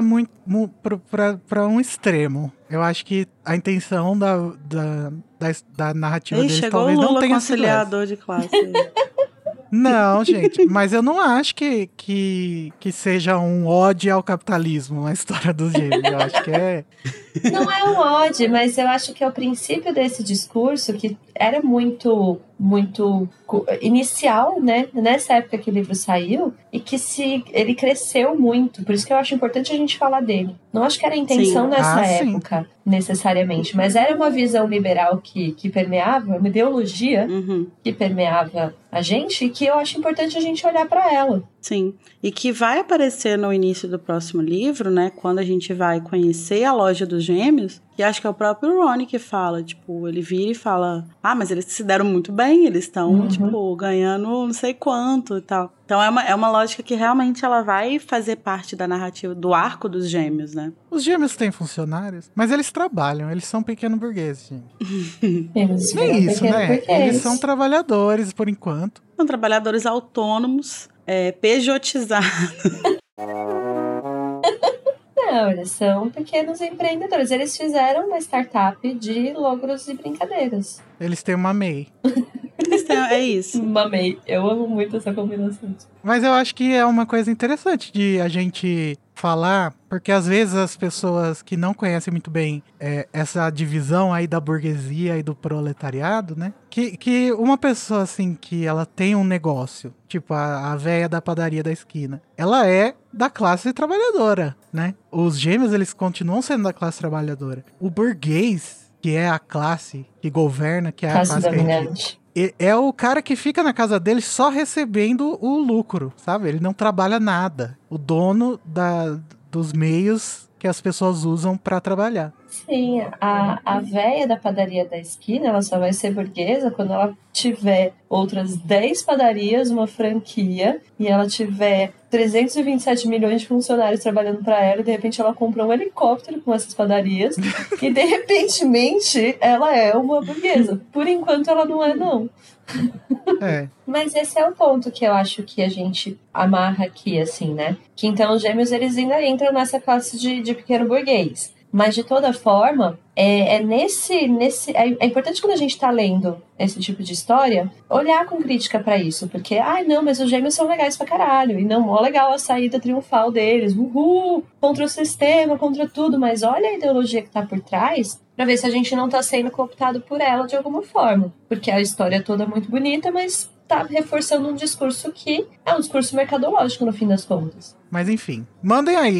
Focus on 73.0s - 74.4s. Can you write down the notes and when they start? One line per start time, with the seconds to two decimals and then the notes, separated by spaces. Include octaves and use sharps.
73.18 G#2 F#5
73.27 D#5
73.34 F#5
73.47 G#4
73.51 F#4
73.61 B2
73.74 D#4
74.02 C#3 C#4